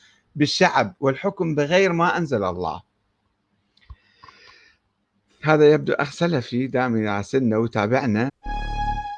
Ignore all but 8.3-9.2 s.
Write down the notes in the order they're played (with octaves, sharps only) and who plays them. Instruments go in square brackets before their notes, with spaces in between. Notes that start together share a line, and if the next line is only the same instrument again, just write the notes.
[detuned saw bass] D1 [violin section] G#5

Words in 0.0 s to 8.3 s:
بالشعب والحكم بغير ما أنزل الله. هذا يبدو أخ سلفي دائما يراسلنا ويتابعنا